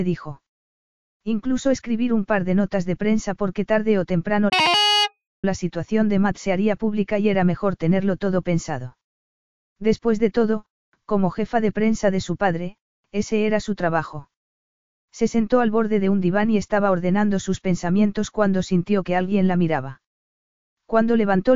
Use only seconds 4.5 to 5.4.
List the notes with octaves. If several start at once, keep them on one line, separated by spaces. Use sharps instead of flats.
F#4
D#4
F4
G#4